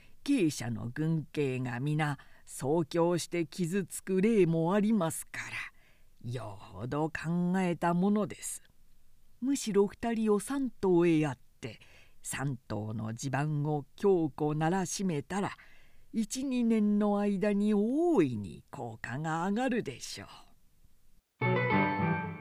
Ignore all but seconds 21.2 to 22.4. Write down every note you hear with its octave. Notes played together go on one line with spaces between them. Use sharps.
B2 F#3 A4
B4
G2 D3 G3 A4
G2 E3 G3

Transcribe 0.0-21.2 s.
慶者の軍警が皆創教して傷つく例もありますからよほど考えたものです。むしろ二人を三頭へやって三頭の地盤を強固ならしめたら 12年の間に大いに効果が上がるでしょう。